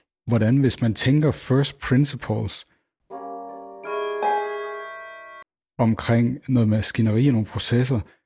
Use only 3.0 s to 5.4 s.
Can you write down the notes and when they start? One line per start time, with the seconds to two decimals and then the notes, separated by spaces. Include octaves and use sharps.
3.10 G3 A#3 C#4
3.49 D5
3.84 E4 G#4 D#5 C#6 F6 D7
4.23 G#5 G6 B6 C7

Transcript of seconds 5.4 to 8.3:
omkring noget maskineri og nogle processer,